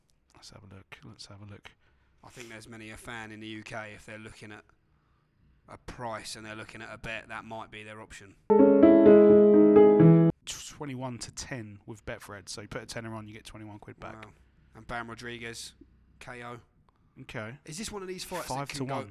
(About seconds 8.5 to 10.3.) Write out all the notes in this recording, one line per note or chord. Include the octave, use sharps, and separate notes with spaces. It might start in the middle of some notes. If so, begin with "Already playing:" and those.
Already playing: G#3 A4
C#4
E4
G#3
G#3
D#4
G#4
E3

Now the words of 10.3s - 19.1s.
21 to 10 with Betfred. So you put a tenner on, you get 21 quid back. Wow. And Bam Rodriguez, KO. Okay. Is this one of these fights Five that to can go, one.